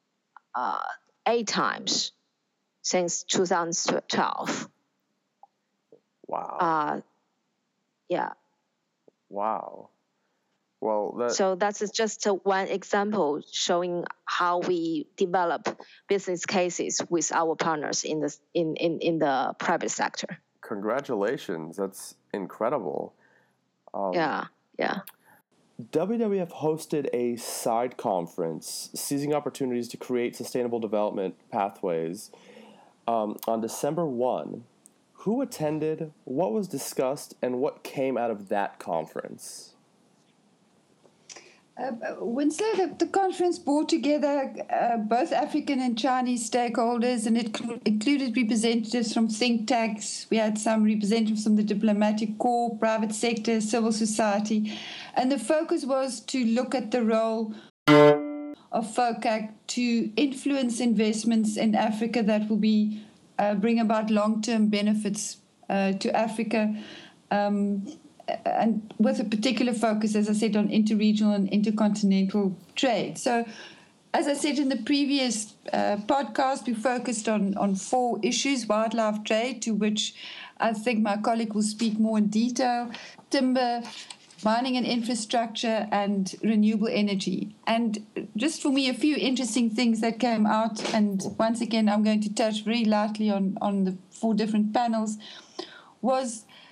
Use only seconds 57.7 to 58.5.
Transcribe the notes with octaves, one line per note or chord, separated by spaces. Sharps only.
D3